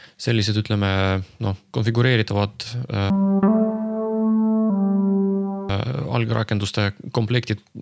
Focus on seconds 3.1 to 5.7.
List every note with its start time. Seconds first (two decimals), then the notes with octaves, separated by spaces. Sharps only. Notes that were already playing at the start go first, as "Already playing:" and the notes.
Already playing: G3
3.43 G3
3.48 A3
4.70 G3